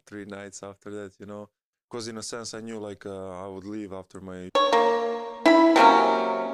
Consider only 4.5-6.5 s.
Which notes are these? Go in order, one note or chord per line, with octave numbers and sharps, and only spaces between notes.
C#5
A#3
E4 B5
C3 F#3 A#3 C#4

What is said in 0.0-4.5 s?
three nights after that. You know, because in a sense I knew like uh, I would leave after my